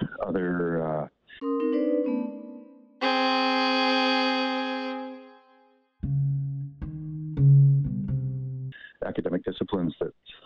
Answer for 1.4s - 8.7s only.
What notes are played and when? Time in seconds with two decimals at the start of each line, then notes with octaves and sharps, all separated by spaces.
1.41 C#4 A#4 C6 D#6
1.60 C4 D#4 A#4
1.72 D4 D#4 B4 C5 D5
2.04 A3 B3 C#4
3.01 C4 G#4
6.03 C#3
6.82 D#3
7.37 C#3
7.84 B2 G3
8.08 C3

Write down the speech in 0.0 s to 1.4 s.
other uh,